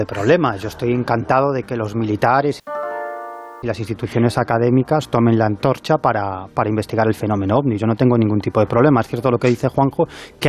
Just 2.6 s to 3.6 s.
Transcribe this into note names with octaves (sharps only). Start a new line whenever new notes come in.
D4
A4
F4
A#4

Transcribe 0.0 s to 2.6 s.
de problema. Yo estoy encantado de que los militares